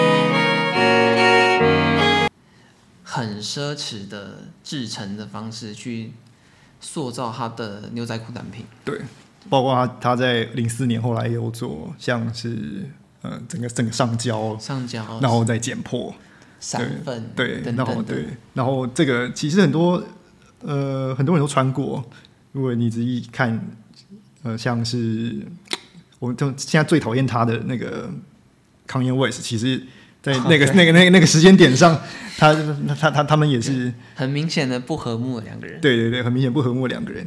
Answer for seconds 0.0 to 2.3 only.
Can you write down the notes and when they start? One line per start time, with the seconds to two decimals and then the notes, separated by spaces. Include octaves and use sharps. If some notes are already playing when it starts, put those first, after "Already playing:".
Already playing: C#3 E3 G#3 B3 D#4 B4 D#5
0.31 A#4 C#5
0.72 A#2 A#3 C#4 F#4 A#4
1.14 F#4 A#4
1.56 F#2 D#3 A#3 C#4
1.96 G#4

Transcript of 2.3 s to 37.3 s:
很奢侈的制成的方式去塑造他的牛仔裤单品。对，包括他他在零四年后来也有做像是呃整个整个上胶，上胶，然后再剪破，散粉，对，等然后对，然后这个其实很多呃很多人都穿过，如果你仔细看，呃像是我就现在最讨厌他的那个 Kanye West，其实。在那个、那个、那个、那个时间点上，他、他、他、他们也是很明显的不和睦的两个人。对对对，很明显不和睦的两个人。